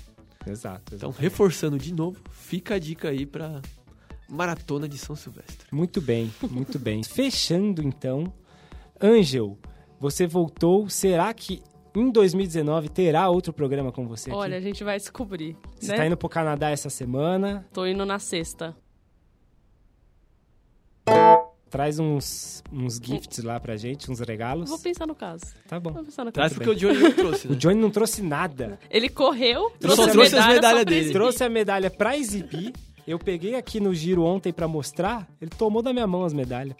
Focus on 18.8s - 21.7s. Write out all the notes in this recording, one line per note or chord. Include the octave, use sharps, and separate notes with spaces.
E3 A3 A4